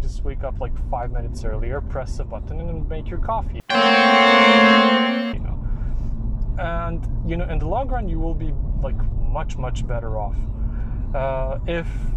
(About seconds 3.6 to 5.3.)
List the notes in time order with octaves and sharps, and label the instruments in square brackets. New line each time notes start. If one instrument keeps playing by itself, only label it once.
[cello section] A3 A#3 [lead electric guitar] C5 G5 [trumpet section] C#5 F#5 C6